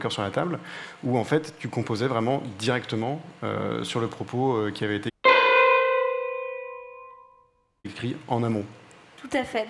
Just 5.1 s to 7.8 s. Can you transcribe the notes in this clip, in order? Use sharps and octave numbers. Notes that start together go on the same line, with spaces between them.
B4 C5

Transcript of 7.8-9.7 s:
écrit en amont. Tout à fait.